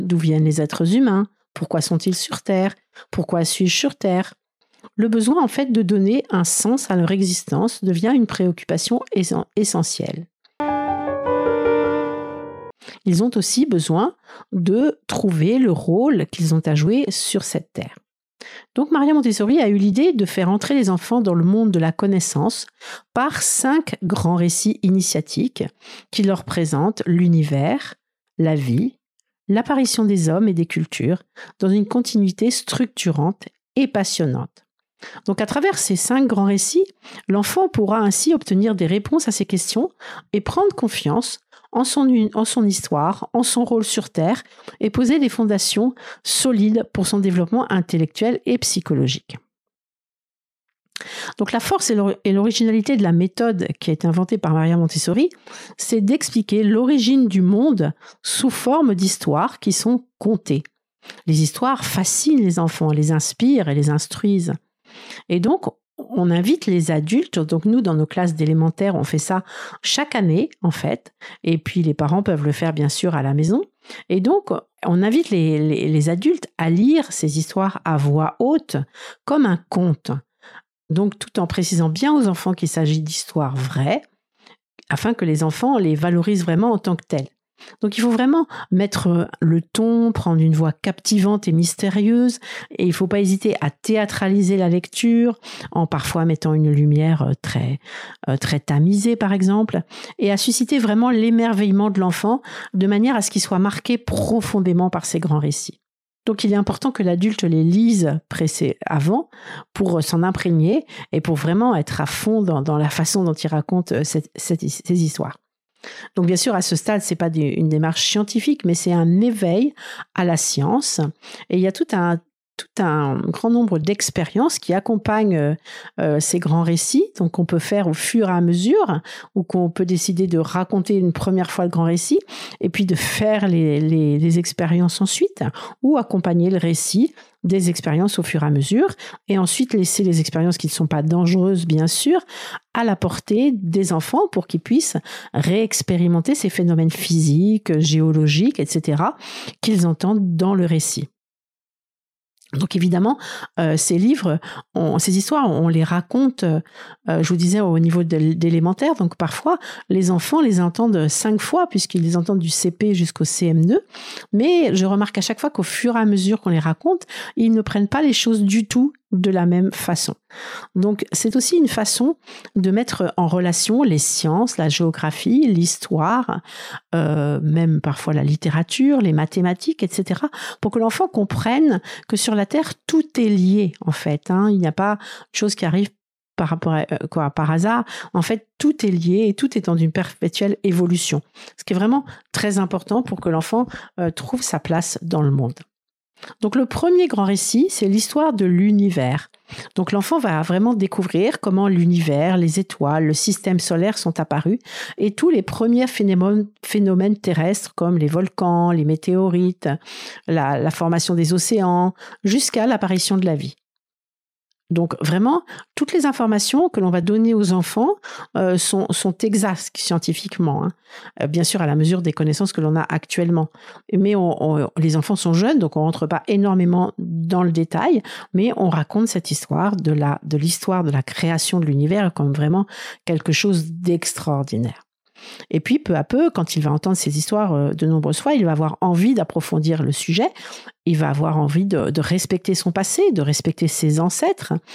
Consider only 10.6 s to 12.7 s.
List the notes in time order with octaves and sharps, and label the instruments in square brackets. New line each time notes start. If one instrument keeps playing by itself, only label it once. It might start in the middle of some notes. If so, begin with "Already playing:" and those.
Already playing: [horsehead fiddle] D4 [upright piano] A5
[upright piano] G#5
G5
C#5
[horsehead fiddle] D4 [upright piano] B4
[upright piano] A#4
A#4
A#4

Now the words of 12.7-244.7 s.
Ils ont aussi besoin de trouver le rôle qu'ils ont à jouer sur cette terre. Donc Maria Montessori a eu l'idée de faire entrer les enfants dans le monde de la connaissance par cinq grands récits initiatiques qui leur présentent l'univers, la vie, l'apparition des hommes et des cultures dans une continuité structurante et passionnante. Donc à travers ces cinq grands récits, l'enfant pourra ainsi obtenir des réponses à ces questions et prendre confiance en son, en son histoire, en son rôle sur Terre, et poser des fondations solides pour son développement intellectuel et psychologique. Donc la force et l'originalité de la méthode qui a été inventée par Maria Montessori, c'est d'expliquer l'origine du monde sous forme d'histoires qui sont contées. Les histoires fascinent les enfants, les inspirent et les instruisent. Et donc, on invite les adultes, donc nous dans nos classes d'élémentaire, on fait ça chaque année en fait, et puis les parents peuvent le faire bien sûr à la maison. Et donc, on invite les adultes à lire ces histoires à voix haute comme un conte. Donc tout en précisant bien aux enfants qu'il s'agit d'histoires vraies, afin que les enfants les valorisent vraiment en tant que telles. Donc il faut vraiment mettre le ton, prendre une voix captivante et mystérieuse, et il ne faut pas hésiter à théâtraliser la lecture, en parfois mettant une lumière euh, très, euh, très tamisée par exemple, et à susciter vraiment l'émerveillement de l'enfant, de manière à ce qu'il soit marqué profondément par ces grands récits. Donc il est important que l'adulte les lise pressé avant pour s'en imprégner et pour vraiment être à fond dans, la façon dont il raconte euh, ces histoires. Donc bien sûr, à ce stade, c'est pas une démarche scientifique, mais c'est un éveil à la science. Et il y a tout un tout un grand nombre d'expériences qui accompagnent euh, euh, ces grands récits, donc on peut faire au fur et à mesure, ou qu'on peut décider de raconter une première fois le grand récit, et puis de faire les, les expériences ensuite, ou accompagner le récit des expériences au fur et à mesure, et ensuite laisser les expériences qui ne sont pas dangereuses, bien sûr, à la portée des enfants pour qu'ils puissent réexpérimenter ces phénomènes physiques, géologiques, etc., qu'ils entendent dans le récit. Donc évidemment, euh, ces livres, ces histoires, on les raconte, euh, je vous disais, au niveau d'élémentaire. Donc parfois, les enfants les entendent cinq fois, puisqu'ils les entendent du CP jusqu'au CM2. Mais je remarque à chaque fois qu'au fur et à mesure qu'on les raconte, ils ne prennent pas les choses du tout de la même façon. Donc c'est aussi une façon de mettre en relation les sciences, la géographie, l'histoire, euh, même parfois la littérature, les mathématiques, etc., pour que l'enfant comprenne que sur la Terre, tout est lié en fait. Hein. Il n'y a pas de choses qui arrivent par rapport à, euh, quoi par hasard. En fait, tout est lié et tout est en une perpétuelle évolution. Ce qui est vraiment très important pour que l'enfant euh, trouve sa place dans le monde. Donc le premier grand récit, c'est l'histoire de l'univers. Donc l'enfant va vraiment découvrir comment l'univers, les étoiles, le système solaire sont apparus et tous les premiers phénomènes, terrestres comme les volcans, les météorites, la formation des océans, jusqu'à l'apparition de la vie. Donc vraiment, toutes les informations que l'on va donner aux enfants euh, sont, exactes scientifiquement, hein. euh, bien sûr à la mesure des connaissances que l'on a actuellement. Mais les enfants sont jeunes, donc on rentre pas énormément dans le détail, mais on raconte cette histoire de de l'histoire de la création de l'univers comme vraiment quelque chose d'extraordinaire. Et puis, peu à peu, quand il va entendre ces histoires euh, de nombreuses fois, il va avoir envie d'approfondir le sujet. Il va avoir envie de, respecter son passé, de respecter ses ancêtres